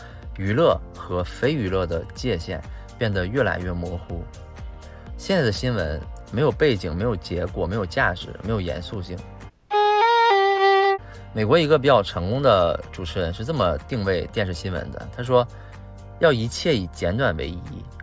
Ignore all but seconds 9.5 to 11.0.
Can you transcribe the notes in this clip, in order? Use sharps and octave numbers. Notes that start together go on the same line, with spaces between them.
G#4
A#4
G4
G4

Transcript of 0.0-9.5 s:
娱乐和非娱乐的界限变得越来越模糊。现在的新闻没有背景，没有结果，没有价值，没有严肃性。